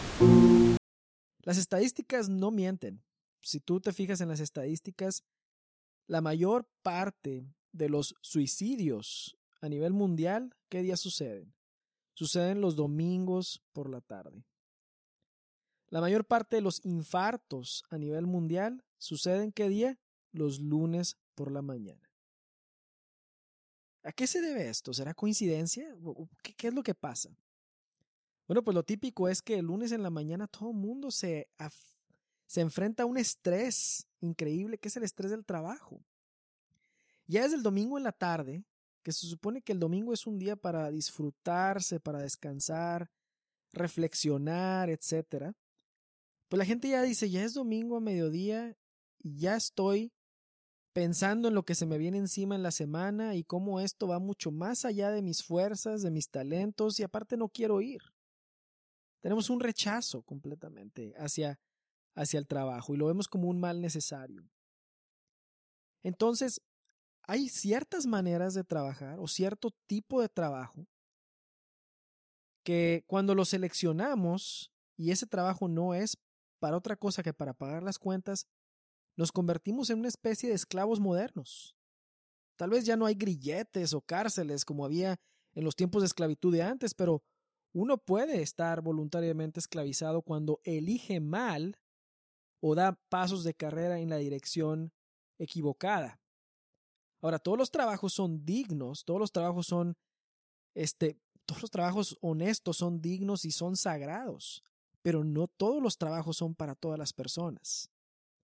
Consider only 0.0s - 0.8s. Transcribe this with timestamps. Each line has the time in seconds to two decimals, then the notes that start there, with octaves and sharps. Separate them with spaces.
0.20 A#2 F3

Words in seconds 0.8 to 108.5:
Las estadísticas no mienten. Si tú te fijas en las estadísticas, la mayor parte de los suicidios a nivel mundial, ¿qué días suceden? Suceden los domingos por la tarde. La mayor parte de los infartos a nivel mundial suceden qué día? Los lunes por la mañana. ¿A qué se debe esto? ¿Será coincidencia? ¿Qué, qué es lo que pasa? Bueno, pues lo típico es que el lunes en la mañana todo el mundo se, se enfrenta a un estrés increíble, que es el estrés del trabajo. Ya es el domingo en la tarde, que se supone que el domingo es un día para disfrutarse, para descansar, reflexionar, etc. Pues la gente ya dice, ya es domingo a mediodía y ya estoy pensando en lo que se me viene encima en la semana y cómo esto va mucho más allá de mis fuerzas, de mis talentos y aparte no quiero ir. Tenemos un rechazo completamente hacia, hacia el trabajo y lo vemos como un mal necesario. Entonces, hay ciertas maneras de trabajar o cierto tipo de trabajo que cuando lo seleccionamos y ese trabajo no es para otra cosa que para pagar las cuentas, nos convertimos en una especie de esclavos modernos. Tal vez ya no hay grilletes o cárceles como había en los tiempos de esclavitud de antes, pero uno puede estar voluntariamente esclavizado cuando elige mal o da pasos de carrera en la dirección equivocada. Ahora, todos los trabajos son dignos, todos los trabajos son, este, todos los trabajos honestos son dignos y son sagrados, pero no todos los trabajos son para todas las personas.